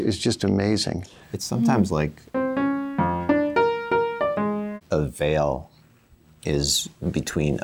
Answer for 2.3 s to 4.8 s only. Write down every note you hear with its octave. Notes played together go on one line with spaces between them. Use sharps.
C4
C#4
F2
D4
A#4
A#4
D5
G#3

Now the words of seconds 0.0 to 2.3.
it's just amazing. It's sometimes like